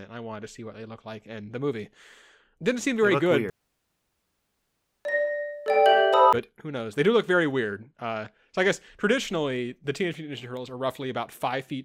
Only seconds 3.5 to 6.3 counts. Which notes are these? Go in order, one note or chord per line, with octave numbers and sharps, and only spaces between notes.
D5 A#6
A4 D5 G5
G4 E5 G6 F#7
C5 A5 B5 D#6 E6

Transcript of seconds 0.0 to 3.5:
And I wanted to see what they look like in the movie. Didn't seem very good, weird.